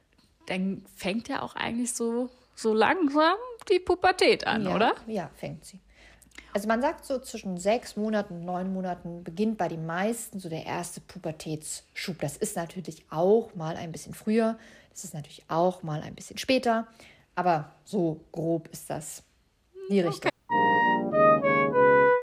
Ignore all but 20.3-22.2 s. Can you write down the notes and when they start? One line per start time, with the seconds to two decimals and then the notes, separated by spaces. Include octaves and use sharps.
20.51 A#1 G#2 G3 A#3 A#5
20.81 A#1 A#2 G3
21.11 D#2 C#3 G#3 D#5
21.42 D#2 C#3 G#3 C#5
21.73 C#2 B2 G#3 B4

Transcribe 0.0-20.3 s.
Dann fängt er auch eigentlich so so langsam die Pubertät an, ja, oder? Ja, fängt sie. Also man sagt so zwischen sechs Monaten und neun Monaten beginnt bei den meisten so der erste Pubertätsschub. Das ist natürlich auch mal ein bisschen früher, das ist natürlich auch mal ein bisschen später, aber so grob ist das die Richtung.